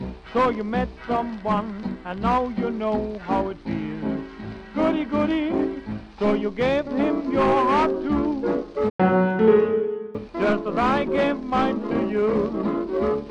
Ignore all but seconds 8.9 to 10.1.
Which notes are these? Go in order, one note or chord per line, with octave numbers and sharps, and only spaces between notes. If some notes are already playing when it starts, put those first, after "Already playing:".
F#3
A3
G#3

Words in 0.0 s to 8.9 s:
so you met someone and now you know how it feels. Goody goody, so you gave him your heart too,